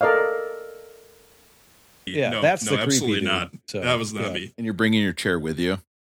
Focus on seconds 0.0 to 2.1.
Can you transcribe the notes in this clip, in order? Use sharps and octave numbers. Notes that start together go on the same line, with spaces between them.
A4 A#4 D5 D#5 F5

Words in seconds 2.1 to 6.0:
Yeah, no, that's no, the absolutely dude. not. So, that was not yeah. me. And you're bringing your chair with you.